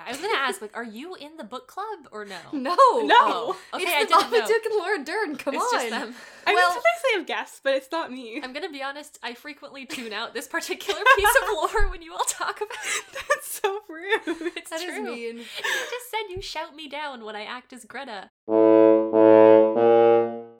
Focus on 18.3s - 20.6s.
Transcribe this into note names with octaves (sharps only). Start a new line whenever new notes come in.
A2
A2
A#2